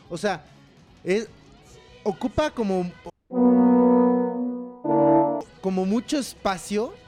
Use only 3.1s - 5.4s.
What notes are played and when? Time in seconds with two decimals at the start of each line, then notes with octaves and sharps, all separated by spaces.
3.33 F#3 A#3 B3
4.85 D3 A#3 D4 E4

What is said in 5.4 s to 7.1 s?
como mucho espacio,